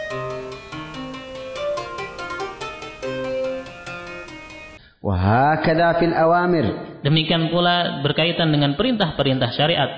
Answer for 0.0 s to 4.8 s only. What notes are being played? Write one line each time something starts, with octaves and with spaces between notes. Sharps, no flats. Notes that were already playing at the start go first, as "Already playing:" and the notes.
Already playing: D#5
C3
A3
A3
D#3
C4
C4
A3
F3 D5
A#3 F4
F3 G4
D#4 F4
F4
A#3 G4
D#4 A4
D#4 A4
C3 C5
C4
F3
F3
F3
D#4
D#4
D#4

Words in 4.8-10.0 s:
Wahakadha fil awamir. Demikian pula berkaitan dengan perintah-perintah syariat.